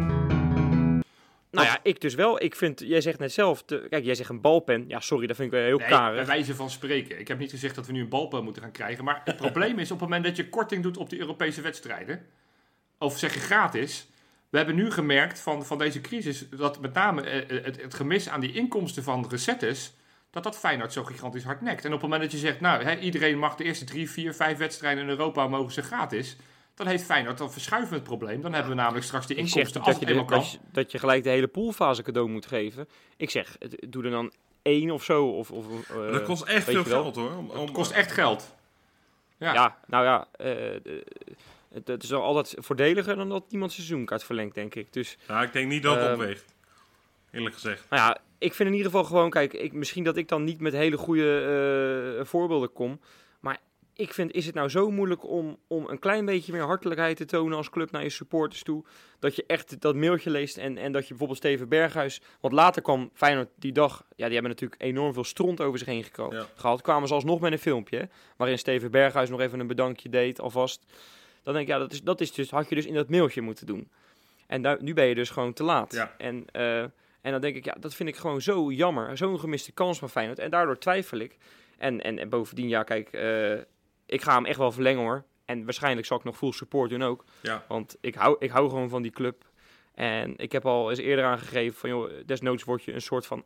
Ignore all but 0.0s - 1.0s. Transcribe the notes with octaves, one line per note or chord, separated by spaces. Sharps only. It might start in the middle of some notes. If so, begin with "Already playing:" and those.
Already playing: E2 E3
C#3
E2 D#3
C#3
D#3
E2 E3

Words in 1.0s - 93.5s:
Nou ja, ik dus wel. Ik vind, jij zegt net zelf, te- kijk, jij zegt een balpen. Ja, sorry, dat vind ik wel heel Nee, bij karig. wijze van spreken. Ik heb niet gezegd dat we nu een balpen moeten gaan krijgen. Maar het probleem is op het moment dat je korting doet op die Europese wedstrijden. Of zeg je gratis. We hebben nu gemerkt van, van deze crisis dat met name eh, het, het gemis aan die inkomsten van recettes. Dat dat Feyenoord zo gigantisch hard nekt. En op het moment dat je zegt, nou, hè, iedereen mag de eerste drie, vier, vijf wedstrijden in Europa mogen ze gratis. Dan heeft Feyenoord dan verschuiven we het probleem. Dan hebben we namelijk straks die Ik zeg inkomsten als dat je, de, kan. dat, je, dat je gelijk de hele poolfase cadeau moet geven. Ik zeg, het- doe er dan één of zo. Of, of, eh, dat kost echt veel geld hoor. Om, kost echt geld. Ja. Ja, nou ja, eh, het, het is wel altijd voordeliger dan dat iemand zijn seizoenkaart verlengt, denk ik. Dus, Ja, ik denk niet dat het Ehm, opweegt. Eerlijk gezegd. nou ja, ik vind in ieder geval gewoon, kijk, ik, misschien dat ik dan niet met hele goede eh, voorbeelden kom. Maar ik vind, is het nou zo moeilijk om, om een klein beetje meer hartelijkheid te tonen als club naar je supporters toe? Dat je echt dat mailtje leest en, en dat je bijvoorbeeld Steven Berghuis... Want later kwam Feyenoord die dag, ja, die hebben natuurlijk enorm veel stront over zich heen Ja. gehad. Kwamen ze alsnog met een filmpje, hè, waarin Steven Berghuis nog even een bedankje deed alvast. Dan denk ik, ja, dat, is, dat is dus, had je dus in dat mailtje moeten doen. En daar, nu ben je dus gewoon te laat. Ja. En, eh, en dan denk ik, ja, dat vind ik gewoon zo jammer. Zo'n gemiste kans van Feyenoord. En daardoor twijfel ik. En, en, en bovendien, ja, kijk, eh, ik ga hem echt wel verlengen hoor. En waarschijnlijk zal ik nog full support doen ook. Ja. Want ik hou, ik hou gewoon van die club. En ik heb al eens eerder aangegeven van, joh, desnoods word je een soort van